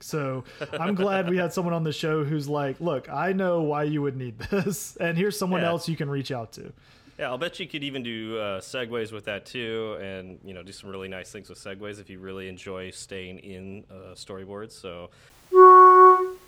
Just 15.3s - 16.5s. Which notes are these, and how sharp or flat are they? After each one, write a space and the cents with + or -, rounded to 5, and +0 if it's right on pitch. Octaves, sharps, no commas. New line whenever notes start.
F#4 +0